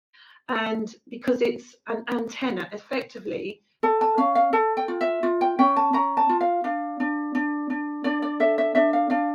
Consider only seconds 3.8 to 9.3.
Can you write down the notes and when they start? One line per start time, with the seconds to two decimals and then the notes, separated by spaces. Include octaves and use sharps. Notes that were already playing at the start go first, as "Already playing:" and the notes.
3.83 A4 A5
4.01 A5
4.18 C#4 F5
4.35 F5
4.53 A4 A5
4.77 G5
4.88 F4
5.01 E5
5.23 F4
5.41 G5
5.59 C#4 G5
5.77 A5
5.93 C#4 A#5
6.17 A5
6.29 F4
6.41 F5
6.64 D4 F5
7.00 D4
7.35 D4
7.70 D4
8.04 D4 D5
8.22 D5
8.40 A4 E5
8.58 E5
8.75 D4 E5
8.93 F5
9.10 D4 F5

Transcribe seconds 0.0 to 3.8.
and because it's an antenna effectively